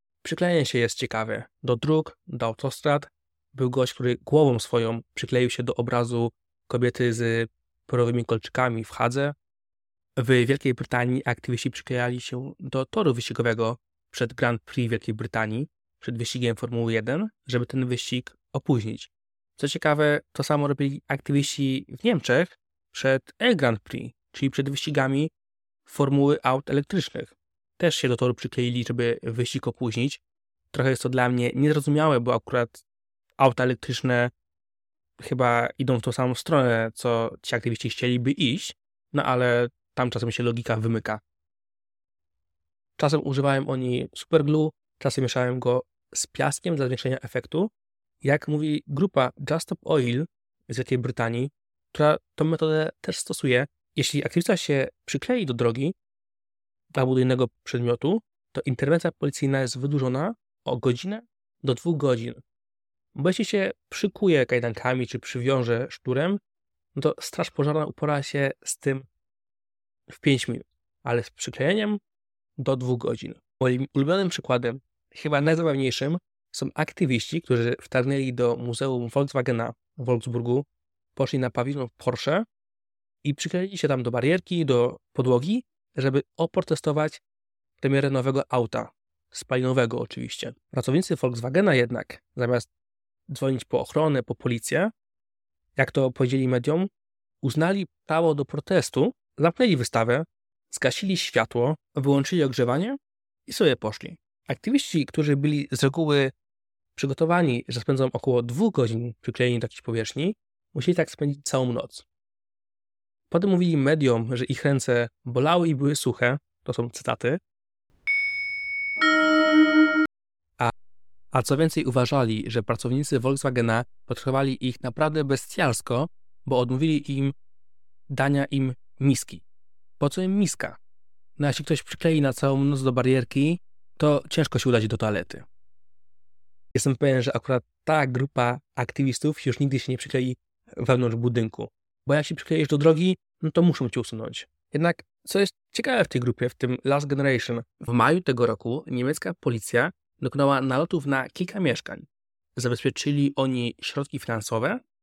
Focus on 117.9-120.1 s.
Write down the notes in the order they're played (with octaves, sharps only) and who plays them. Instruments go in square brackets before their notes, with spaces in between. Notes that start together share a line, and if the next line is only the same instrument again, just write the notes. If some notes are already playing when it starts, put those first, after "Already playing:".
[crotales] C#7
[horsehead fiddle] D#4 [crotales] E6 F6 A#6